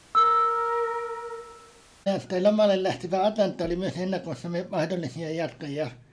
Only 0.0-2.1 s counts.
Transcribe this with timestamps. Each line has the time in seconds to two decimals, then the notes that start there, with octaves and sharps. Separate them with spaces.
0.15 A#4 E6